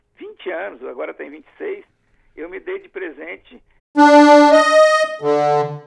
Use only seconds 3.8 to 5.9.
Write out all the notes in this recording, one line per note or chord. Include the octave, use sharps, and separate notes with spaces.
D4
D#5
D3